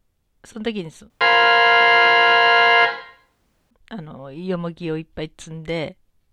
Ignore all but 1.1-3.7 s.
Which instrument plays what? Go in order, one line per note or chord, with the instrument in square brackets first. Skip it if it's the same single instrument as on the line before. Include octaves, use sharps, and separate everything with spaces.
[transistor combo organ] A#4 C5 F5 G#5 B5 C6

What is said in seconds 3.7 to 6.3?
あの、よもぎをいっぱい積んで、